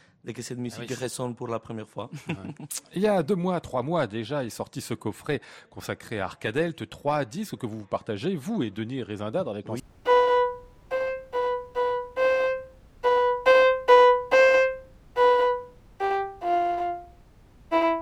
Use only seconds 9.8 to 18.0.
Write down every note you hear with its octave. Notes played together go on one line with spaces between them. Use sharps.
B4
C5
B4
B4
C5
B4
C5
B4
C5
B4
G4
F4
E4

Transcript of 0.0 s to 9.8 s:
de que cette musique oui. résonne pour la première fois. Il y a deux mois, trois mois déjà, est sorti ce coffret consacré à Arcadelt, trois disques que vous vous partagez, vous et Denis Rezindad avec Oui.